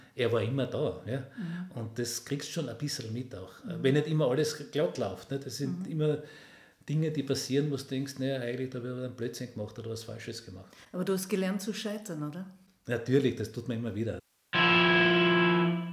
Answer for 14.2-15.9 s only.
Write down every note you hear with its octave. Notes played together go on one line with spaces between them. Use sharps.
F3 E4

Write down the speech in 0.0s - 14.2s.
Er war immer da. Ja? Mhm. Und das kriegst du schon ein bisschen mit auch. Mhm. Wenn nicht immer alles glatt läuft. Ne? Das sind mhm. immer Dinge, die passieren, wo du denkst, naja, eigentlich habe ich einen Blödsinn gemacht oder was Falsches gemacht. Aber du hast gelernt zu scheitern, oder? Natürlich, das tut man immer wieder.